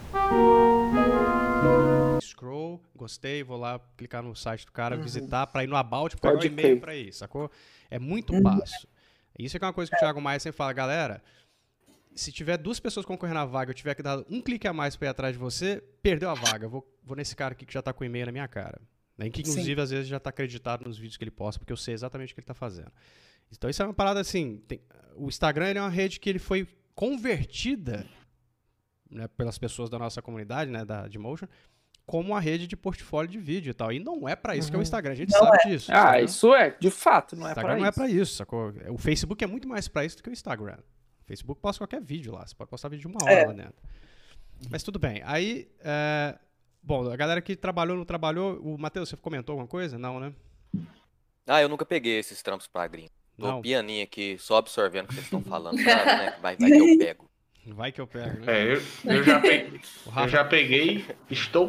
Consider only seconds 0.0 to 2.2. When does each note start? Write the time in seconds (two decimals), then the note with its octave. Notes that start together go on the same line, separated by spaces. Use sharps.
0.14 G4
0.31 A#3 F#4 A#4
0.93 B3 G#4 D#5
1.15 F4
1.61 C#3 D#4 B4